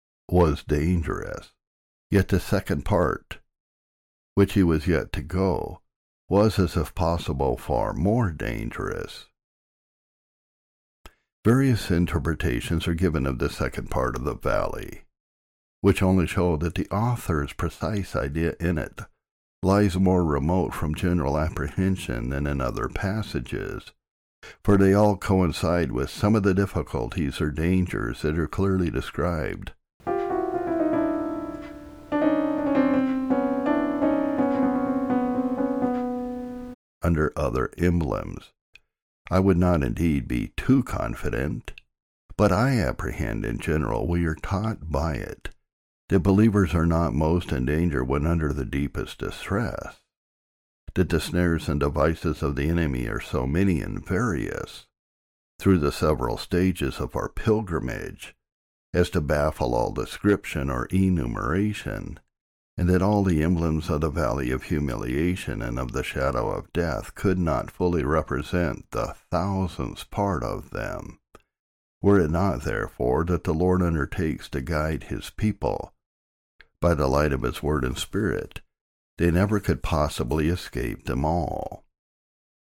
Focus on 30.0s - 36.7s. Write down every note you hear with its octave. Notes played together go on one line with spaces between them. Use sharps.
F4 G4
E4 F#4
F4
E4
D#4
D4 E4
D4
C#4 D#4
D4
C#4
C4 D4
C4
B3 C#4
D4 E4
C#4 D#4
B3 C#4
C4
B3
C#4
C4
B3
C4
B3 C#4
B3